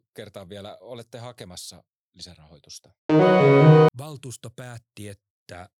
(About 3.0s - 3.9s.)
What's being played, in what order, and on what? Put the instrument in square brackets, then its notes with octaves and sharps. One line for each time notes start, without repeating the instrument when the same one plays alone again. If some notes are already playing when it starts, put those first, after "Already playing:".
[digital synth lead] D#3
[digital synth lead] F#3 [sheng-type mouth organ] F#4 B4 D#5 F#5
[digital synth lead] C#3
D#3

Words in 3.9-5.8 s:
Valtuusto päätti, että